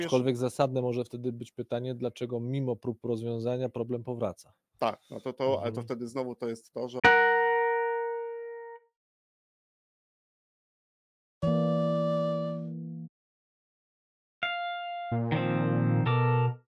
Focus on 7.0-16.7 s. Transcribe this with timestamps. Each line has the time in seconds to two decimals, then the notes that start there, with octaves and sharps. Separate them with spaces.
7.05 A#4 F#5
11.43 E3 A#3 D5
14.43 F5
15.12 A#2
15.32 D#3 F3 C4
16.06 B2 A4 A#4 D6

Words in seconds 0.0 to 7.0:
aczkolwiek zasadne może wtedy być pytanie, dlaczego mimo prób rozwiązania problem powraca. Tak, no to, to, ale to Mhm. wtedy znowu to jest to, że